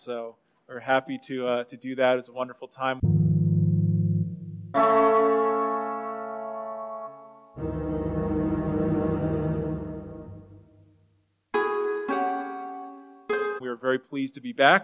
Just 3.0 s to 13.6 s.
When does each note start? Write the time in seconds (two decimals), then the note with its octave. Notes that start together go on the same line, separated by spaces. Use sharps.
3.03 G#2 D#3 F3
4.74 C#3 A3 C#4 A4
7.57 G1 D2 G2 D#3 E3
11.54 E4 F#4 G#4
12.08 C#4 G4 F#5
13.29 G#4 C5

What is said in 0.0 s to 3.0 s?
So we're happy to uh, to do that. It's a wonderful time.